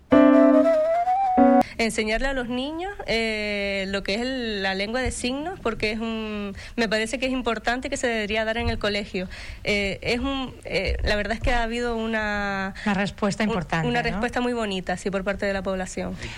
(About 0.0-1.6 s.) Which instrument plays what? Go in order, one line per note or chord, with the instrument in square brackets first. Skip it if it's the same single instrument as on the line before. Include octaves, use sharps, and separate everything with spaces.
[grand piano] C4 D4 [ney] E5
[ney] E5
D#5
E5
D#5
E5
F5
F#5
G5
F#5
[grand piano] B3 C#4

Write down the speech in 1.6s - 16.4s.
enseñarle a los niños eh, lo que es la lengua de signos porque es un, me parece que es importante que se debería dar en el colegio. Eh, es un, la verdad es que ha habido una, una respuesta importante. Una respuesta muy bonita, sí, por parte de la población.